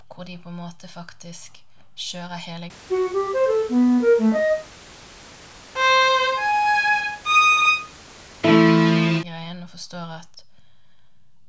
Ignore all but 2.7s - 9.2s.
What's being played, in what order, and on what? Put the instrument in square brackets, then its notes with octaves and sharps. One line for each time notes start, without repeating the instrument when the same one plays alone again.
[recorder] F#4
G4
C5
A4
B3
A#4
A3
D#5
[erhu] C5
G#5
D#6
[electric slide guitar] E3 [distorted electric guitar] F3 [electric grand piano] A3 A4 [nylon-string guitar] E4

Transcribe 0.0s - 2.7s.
hvor de på en måte faktisk kjører hele